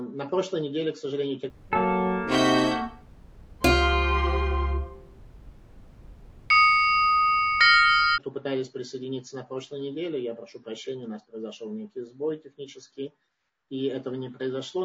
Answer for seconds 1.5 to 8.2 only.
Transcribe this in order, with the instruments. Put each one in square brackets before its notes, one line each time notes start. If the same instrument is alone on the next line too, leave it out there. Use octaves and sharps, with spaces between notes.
[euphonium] F#3 [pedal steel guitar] A#3 A4
[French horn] C3 [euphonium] D#4 [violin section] F#4 E5 G6
[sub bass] C#2 [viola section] F3 G4 C6 [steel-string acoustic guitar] F4
[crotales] D#6 C#7
F6 A#6 C#7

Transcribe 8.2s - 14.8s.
кто пытались присоединиться на прошлой неделе, я прошу прощения, у нас произошел некий сбой технический, и этого не произошло.